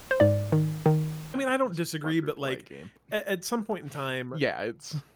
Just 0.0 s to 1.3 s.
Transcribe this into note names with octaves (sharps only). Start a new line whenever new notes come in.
C5
G#2 D5
D#3
D#3